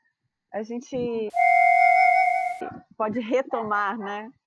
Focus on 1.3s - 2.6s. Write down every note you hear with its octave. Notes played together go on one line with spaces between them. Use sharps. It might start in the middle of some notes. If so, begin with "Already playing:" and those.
F5 F#5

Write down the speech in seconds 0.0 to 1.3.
a gente